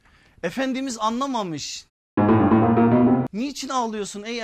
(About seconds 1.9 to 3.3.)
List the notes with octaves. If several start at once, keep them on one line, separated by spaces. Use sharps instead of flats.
G#2
A2
G2
A2
A#2
A#2
B2
C3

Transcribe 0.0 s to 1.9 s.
Efendimiz anlamamış